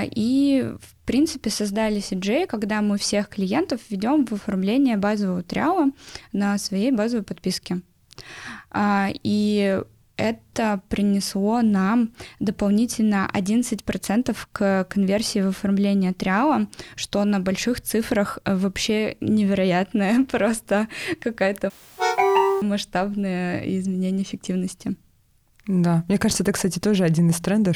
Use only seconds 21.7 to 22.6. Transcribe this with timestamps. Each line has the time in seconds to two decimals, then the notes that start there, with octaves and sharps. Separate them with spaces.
22.00 F#4 A4 A#4
22.18 G4 F#5 G5 B5 C#7
22.35 A5 A#5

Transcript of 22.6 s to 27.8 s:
масштабное изменение эффективности. Да, мне кажется, это, кстати, тоже один из трендов,